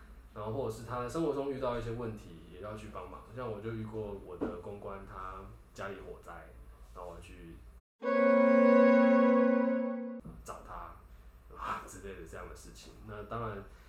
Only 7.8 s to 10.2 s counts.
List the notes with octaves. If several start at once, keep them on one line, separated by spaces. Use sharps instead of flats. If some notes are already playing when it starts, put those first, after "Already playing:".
A#3 C4 B4 C#5